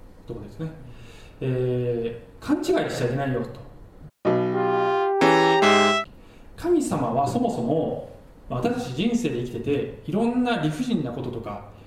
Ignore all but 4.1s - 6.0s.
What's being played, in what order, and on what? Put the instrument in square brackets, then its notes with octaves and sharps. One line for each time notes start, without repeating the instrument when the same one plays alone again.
[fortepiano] B1 B2
[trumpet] F4 [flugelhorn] G4
[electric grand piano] E3 [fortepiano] C#4 G#4 [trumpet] A#5
[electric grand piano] G#2 G#3 [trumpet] E5